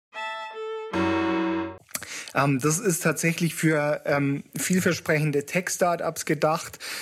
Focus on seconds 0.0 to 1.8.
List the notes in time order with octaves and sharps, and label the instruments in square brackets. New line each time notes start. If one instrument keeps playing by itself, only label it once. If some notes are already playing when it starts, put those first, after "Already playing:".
[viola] E5 A5
A4
[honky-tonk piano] F#2 [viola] G3 F#4 [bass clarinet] E4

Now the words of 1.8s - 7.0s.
Ähm, das ist tatsächlich für ähm, vielversprechende Tech-Startups gedacht,